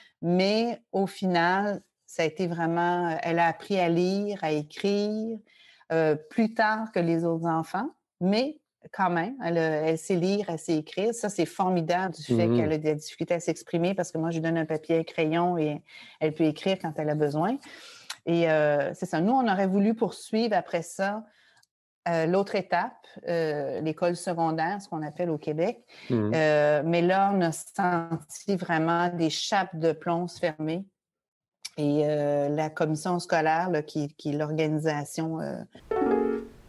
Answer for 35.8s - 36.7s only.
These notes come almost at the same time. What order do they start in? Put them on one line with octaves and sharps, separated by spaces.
A4 F#4 C#4 A#3 G#4